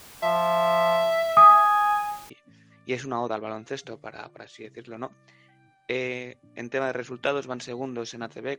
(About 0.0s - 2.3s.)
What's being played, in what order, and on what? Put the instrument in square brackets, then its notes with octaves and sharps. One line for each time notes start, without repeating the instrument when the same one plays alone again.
[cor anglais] F3 [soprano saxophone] E5
[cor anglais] G#5 [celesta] D#6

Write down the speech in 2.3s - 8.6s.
es una oda al baloncesto, para, para así decirlo, ¿no? Eh, en tema de resultados van segundos en ACB